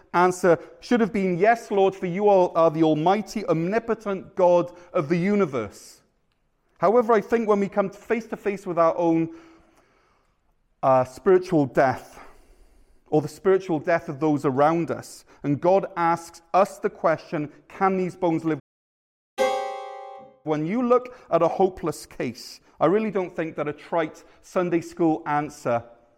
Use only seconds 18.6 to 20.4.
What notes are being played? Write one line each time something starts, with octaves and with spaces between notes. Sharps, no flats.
G4 G#4 C5 C#5